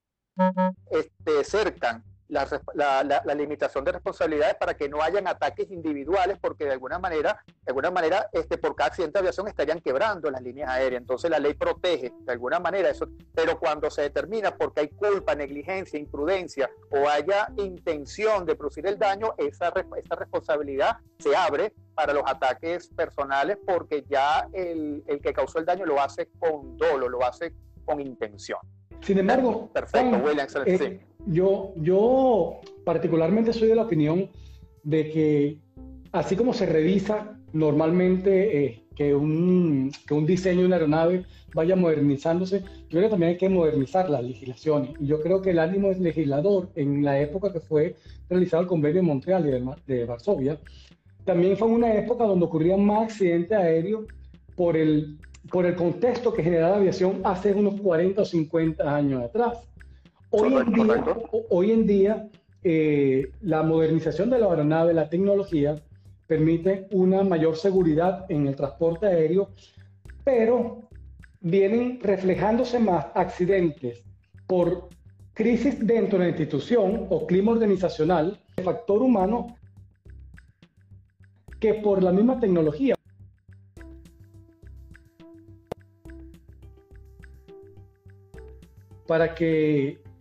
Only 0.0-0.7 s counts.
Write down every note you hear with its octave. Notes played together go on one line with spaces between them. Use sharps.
F#3
F#3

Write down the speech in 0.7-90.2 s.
este, cercan la, limitación de responsabilidades para que no hayan ataques individuales, porque de alguna manera, de alguna manera, este, por cada accidente de aviación estarían quebrando las líneas aéreas. Entonces la ley protege de alguna manera eso, pero cuando se determina porque hay culpa, negligencia, imprudencia o haya intención de producir el daño, esa, esa responsabilidad se abre para los ataques personales porque ya el, el que causó el daño lo hace con dolo, lo hace con intención. Sin embargo, perfecto, eh, yo, yo particularmente soy de la opinión de que así como se revisa normalmente eh, que, un, que un diseño de una aeronave vaya modernizándose, yo creo que también hay que modernizar las legislaciones. Y yo creo que el ánimo del legislador en la época que fue realizado el convenio de Montreal y de, de Varsovia, también fue una época donde ocurrían más accidentes aéreos por el por el contexto que generaba la aviación hace unos 40 o 50 años atrás. Hoy en día, hoy en día eh, la modernización de la aeronave, la tecnología, permite una mayor seguridad en el transporte aéreo, pero vienen reflejándose más accidentes por crisis dentro de la institución o clima organizacional, factor humano, que por la misma tecnología. Para que,